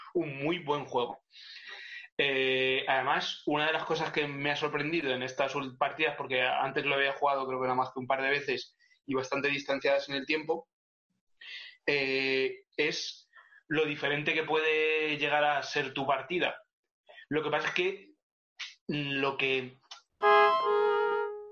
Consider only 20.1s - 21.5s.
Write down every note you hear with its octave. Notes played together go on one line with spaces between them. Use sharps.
G#4 E5 C6
G#4 A#4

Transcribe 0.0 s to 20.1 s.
un muy buen juego. Eh, además, una de las cosas que me ha sorprendido en estas partidas, porque antes lo había jugado creo que nada más que un par de veces y bastante distanciadas en el tiempo, eh, es lo diferente que puede llegar a ser tu partida. Lo que pasa es que mm, lo que